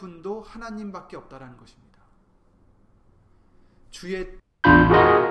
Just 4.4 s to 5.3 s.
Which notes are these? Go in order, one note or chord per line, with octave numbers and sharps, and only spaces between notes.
A1 E2 D4 F4 B5 G6
F4 F#4 G#4 A#4 D#5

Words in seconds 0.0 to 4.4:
분도 하나님밖에 없다라는 것입니다. 주의